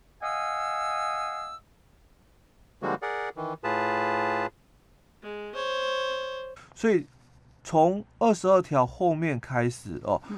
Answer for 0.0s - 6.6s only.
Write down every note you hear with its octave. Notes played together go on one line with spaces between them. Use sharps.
D#5 F5 F#5 G#5 D#6 E6
D3 F3 G3 G#3 A#3 F#4
G#4 A#4 D5 F#5
D#3 E3
A2 F4 G#4 B4 A5
G#3
C5 C#5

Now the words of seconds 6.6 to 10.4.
所以从二十二条后面开始哦，